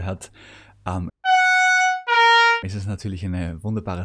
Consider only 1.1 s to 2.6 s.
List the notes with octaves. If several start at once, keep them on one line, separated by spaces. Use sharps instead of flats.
F#5
A#4